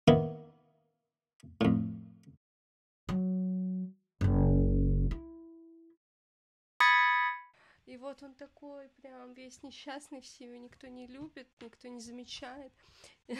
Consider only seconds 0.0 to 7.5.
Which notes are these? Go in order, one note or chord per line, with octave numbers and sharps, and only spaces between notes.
D#3 A#3 B3 D#4 E4
F2 A2
F#3
F#1 C#3
E4
B5 D#6 G#6 A6 B6 C#7